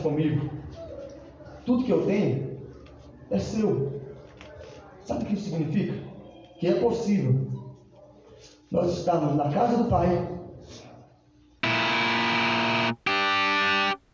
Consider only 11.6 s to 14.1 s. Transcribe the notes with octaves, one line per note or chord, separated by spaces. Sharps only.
A#2 E4
D4 G4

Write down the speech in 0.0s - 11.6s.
comigo, tudo que eu tenho é seu. Sabe o que isso significa? Que é possível nós estarmos na casa do Pai,